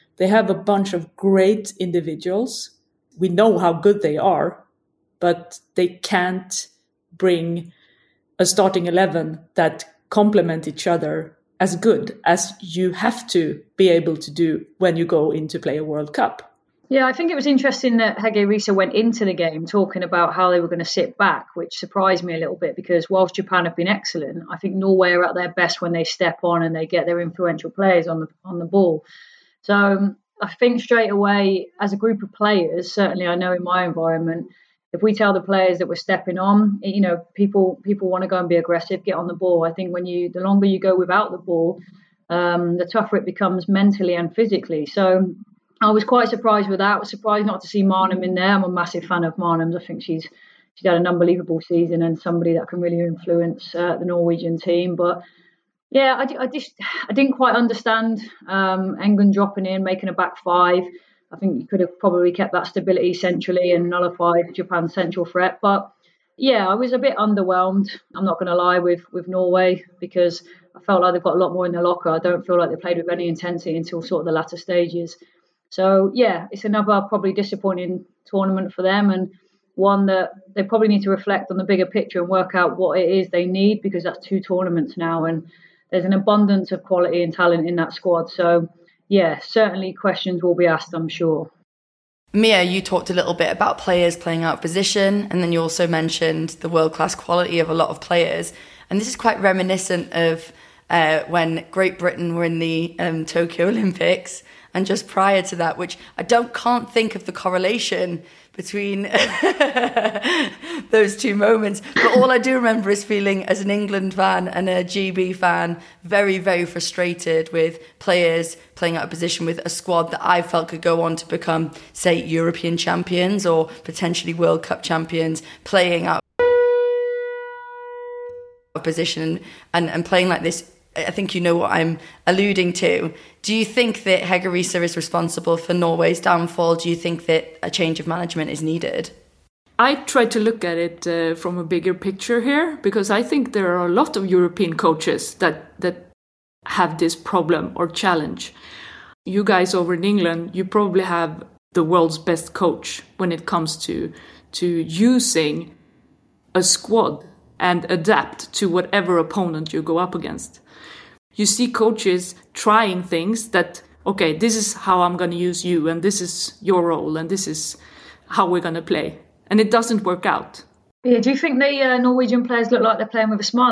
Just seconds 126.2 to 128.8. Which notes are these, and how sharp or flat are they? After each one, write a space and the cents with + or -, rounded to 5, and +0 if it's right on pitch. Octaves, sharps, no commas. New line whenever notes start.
B4 -30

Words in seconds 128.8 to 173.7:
of position and, and playing like this. I think you know what I'm alluding to. Do you think that Hege Riise is responsible for Norway's downfall? Do you think that a change of management is needed? I try to look at it uh, from a bigger picture here because I think there are a lot of European coaches that that have this problem or challenge. You guys over in England, you probably have the world's best coach when it comes to to using a squad and adapt to whatever opponent you go up against. You see coaches trying things that okay, this is how I'm going to use you and this is your role and this is how we're going to play and it doesn't work out. Yeah, do you think the uh, Norwegian players look like they're playing with a smile